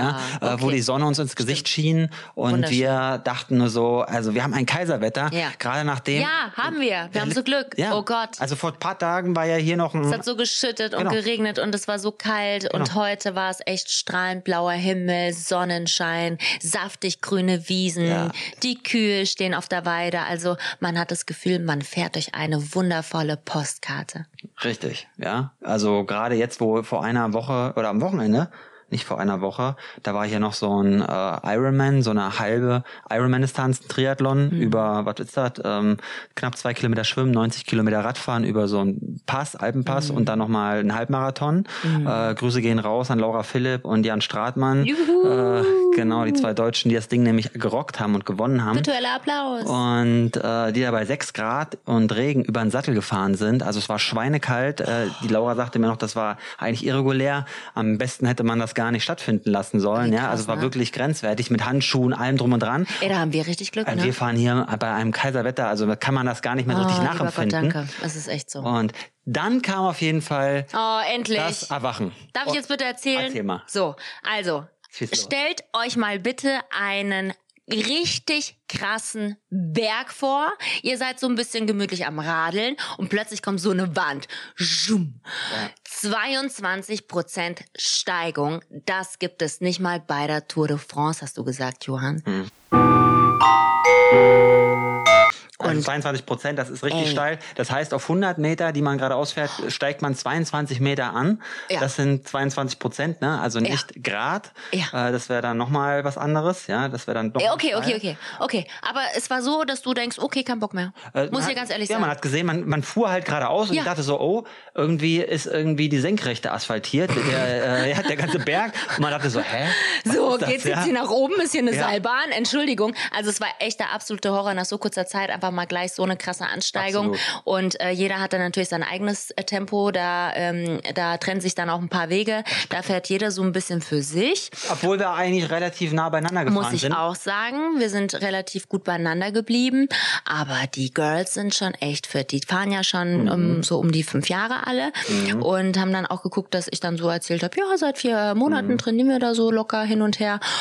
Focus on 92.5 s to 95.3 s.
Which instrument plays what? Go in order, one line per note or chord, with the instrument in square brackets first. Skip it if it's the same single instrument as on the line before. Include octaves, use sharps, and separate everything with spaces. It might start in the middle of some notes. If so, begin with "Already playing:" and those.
[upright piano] E2 G#2 B2 [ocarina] D6
[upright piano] G5 C6 [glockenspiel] A#5 D#6 B6
[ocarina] B4 [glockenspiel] G#5 C7 C#7
[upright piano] B2 G4
[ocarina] E5 [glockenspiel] D#6 C7 C#7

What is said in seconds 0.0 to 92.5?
Ja, ja, äh, wo okay. die Sonne uns ins Gesicht schien und wir dachten nur so, also wir haben ein Kaiserwetter, Ja. gerade nachdem. Ja, haben wir. Wir haben so Glück. Ja, Oh Gott. Also vor ein paar Tagen war ja hier noch ein. Es hat so geschüttet und Genau. geregnet und es war so kalt und Genau. heute war es echt strahlend blauer Himmel, Sonnenschein, saftig grüne Wiesen, Ja. die Kühe stehen auf der Weide. Also man hat das Gefühl, man fährt durch eine wundervolle Postkarte. Richtig, ja. Also gerade jetzt, wo vor einer Woche oder am Wochenende, nicht vor einer Woche, da war hier noch so ein äh, Ironman, so eine halbe Ironman-Distanz, ein Triathlon über, was ist das, ähm, knapp zwei Kilometer Schwimmen, 90 Kilometer Radfahren über so einen Pass, Alpenpass und dann nochmal ein Halbmarathon. Äh, Grüße gehen raus an Laura Philipp und Jan Stratmann. Juhu. Äh, genau, die zwei Deutschen, die das Ding nämlich gerockt haben und gewonnen haben. Virtueller Applaus. Und äh, die da bei 6 Grad und Regen über den Sattel gefahren sind. Also es war schweinekalt. Äh, die Laura sagte mir noch, das war eigentlich irregulär. Am besten hätte man das gar nicht stattfinden lassen sollen. Wie ja, krass, also es war ne? wirklich grenzwertig mit Handschuhen, allem drum und dran. Ey, da haben wir richtig Glück, Also ne? wir fahren hier bei einem Kaiserwetter, also kann man das gar nicht mehr so richtig oh, lieber Gott, nachempfinden. danke. Das ist echt so. Und dann kam auf jeden Fall Oh, endlich. das Erwachen. Darf ich jetzt bitte erzählen? Erzähl mal. So, also, stellt euch mal bitte einen richtig krassen Berg vor. Ihr seid so ein bisschen gemütlich am Radeln und plötzlich kommt so eine Wand. Schum. 22 Prozent Steigung. Das gibt es nicht mal bei der Tour de France, hast du gesagt, Johann.